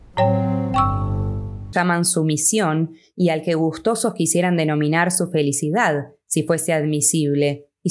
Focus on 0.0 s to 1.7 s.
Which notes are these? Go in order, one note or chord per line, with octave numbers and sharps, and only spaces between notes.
A2 F#3 C4 C#5 G5
G1 G5 C#6 E6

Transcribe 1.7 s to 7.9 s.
llaman su misión y al que gustosos quisieran denominar su felicidad, si fuese admisible, y